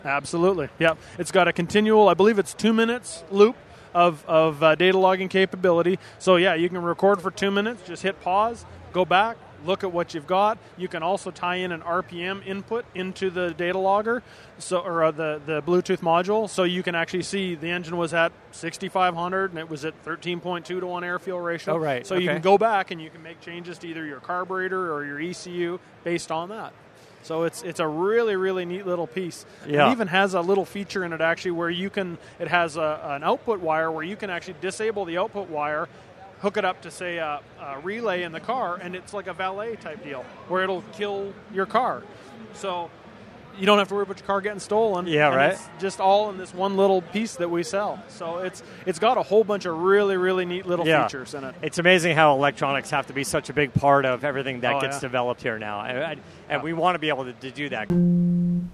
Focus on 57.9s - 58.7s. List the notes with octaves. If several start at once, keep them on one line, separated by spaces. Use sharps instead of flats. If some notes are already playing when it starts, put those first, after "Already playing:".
Already playing: F3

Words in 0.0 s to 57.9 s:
Absolutely. Yep. It's got a continual, I believe it's two minutes loop of, of uh, data logging capability. So, yeah, you can record for two minutes, just hit pause, go back, look at what you've got. You can also tie in an RPM input into the data logger, so or uh, the, the Bluetooth module, so you can actually see the engine was at 6,500 and it was at 13.2 to 1 air fuel ratio. Oh, right. So you can go back and you can make changes to either your carburetor or your ECU based on that. So it's it's a really really neat little piece. Yeah. It even has a little feature in it actually where you can it has a, an output wire where you can actually disable the output wire, hook it up to say a, a relay in the car, and it's like a valet type deal where it'll kill your car. So you don't have to worry about your car getting stolen. Yeah, and right. It's just all in this one little piece that we sell. So it's it's got a whole bunch of really really neat little Yeah. features in it. It's amazing how electronics have to be such a big part of everything that Oh, gets yeah. developed here now. And, and- Yeah. we want to be able to, to do that.